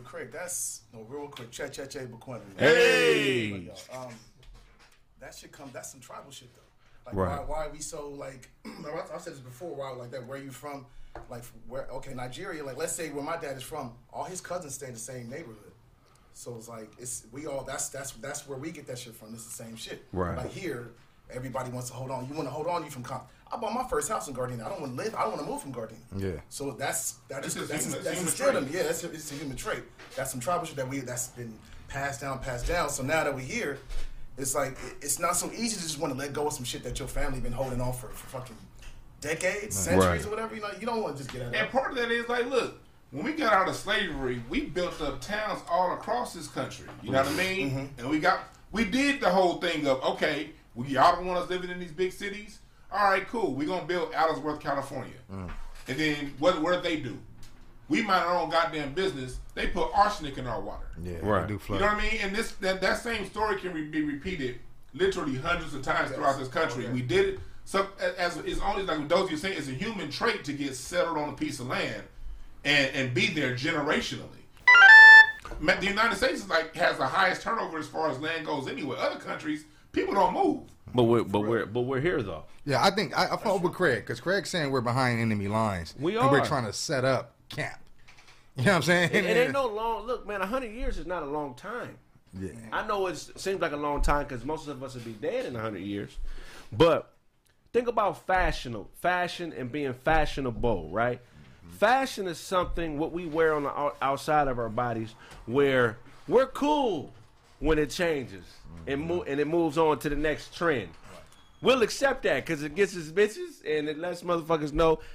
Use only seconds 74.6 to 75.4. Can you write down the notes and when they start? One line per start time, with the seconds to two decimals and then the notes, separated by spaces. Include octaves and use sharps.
74.68 B5
74.75 F6
74.81 G5
74.88 A5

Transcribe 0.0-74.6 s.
Kraig, that's no real quick. Che che che Baquina. Hey! um, that should come. That's some tribal shit though. Like Right. why, why are we so like? I've I've said this before. Why like that? Where you from? Like where? Okay, Nigeria. Like let's say where my dad is from. All his cousins stay in the same neighborhood. So it's like it's we all. That's that's that's where we get that shit from. It's the same shit. Right. Like here. Everybody wants to hold on. You want to hold on. You from Compton. I bought my first house in Gardena. I don't want to live. I don't want to move from Gardena. Yeah. So that's that is It's that's human- that's human instilled in me. Yeah, that's it's a human trait. That's some tribal shit that we that's been passed down, passed down. So now that we're here, it's like it- it's not so easy to just want to let go of some shit that your family been holding on for, for fucking decades, centuries, Right. or whatever. You know, you don't want to just get out of And part of that is like, look, when we got out of slavery, we built up towns all across this country. You know what I mean? Mm-hmm. And we got we did the whole thing of okay, we y'all don't want us living in these big cities. All right, cool. We're gonna build Allensworth, California. Mm. And then what what did they do? We mind our own goddamn business. They put arsenic in our water. Yeah, Right. they do You know what I mean? And this that, that same story can re- be repeated literally hundreds of times throughout this country. Okay. We did it. So as as- it's only like those you saying, it's a human trait to get settled on a piece of land and and be there generationally.